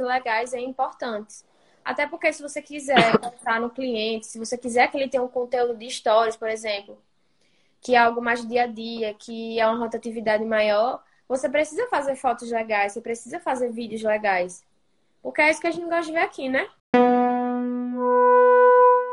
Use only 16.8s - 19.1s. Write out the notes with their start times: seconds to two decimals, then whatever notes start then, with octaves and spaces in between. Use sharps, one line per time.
16.94 B3
17.95 B4